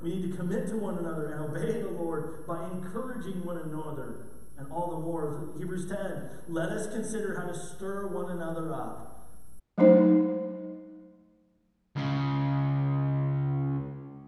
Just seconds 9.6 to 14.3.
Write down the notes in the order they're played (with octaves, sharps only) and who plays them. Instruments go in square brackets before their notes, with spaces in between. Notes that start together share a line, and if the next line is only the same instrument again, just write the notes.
[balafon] F#3 G#3 A3 D4 D#4 C5
[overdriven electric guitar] C#2 C#3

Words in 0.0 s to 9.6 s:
We need to commit to one another and obey the Lord by encouraging one another. And all the more, Hebrews 10, let us consider how to stir one another up